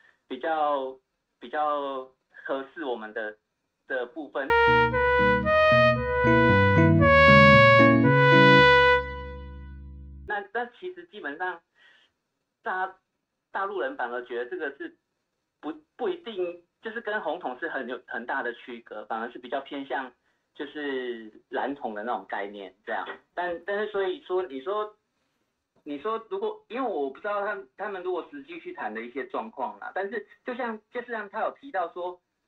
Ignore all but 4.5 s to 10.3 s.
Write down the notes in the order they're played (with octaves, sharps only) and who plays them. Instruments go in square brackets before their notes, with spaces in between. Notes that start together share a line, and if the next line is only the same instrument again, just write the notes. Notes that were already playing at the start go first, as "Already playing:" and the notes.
Already playing: [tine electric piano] C#2 [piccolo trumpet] A#4
[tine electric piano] B2 A#3 D#4
[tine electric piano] C#2 [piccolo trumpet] B4
[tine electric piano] B2 G3 A#3 D#4
[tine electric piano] E2 [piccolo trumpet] D#5
[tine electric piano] B2 A#3
[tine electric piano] C#2 [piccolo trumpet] B4
[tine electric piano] B2 A#3 E4
G2
D#3 A#3 E4
[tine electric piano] D#2 [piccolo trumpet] C#5
[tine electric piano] C#3 G#3
A#2
A#3 C#4 E4
[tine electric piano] C#3 [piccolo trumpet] B4
[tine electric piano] G3 C#4 E4
C#2